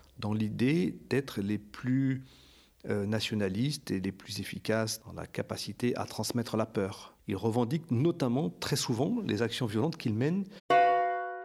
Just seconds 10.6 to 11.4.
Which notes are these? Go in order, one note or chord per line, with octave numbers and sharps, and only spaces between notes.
F#4 B4 F5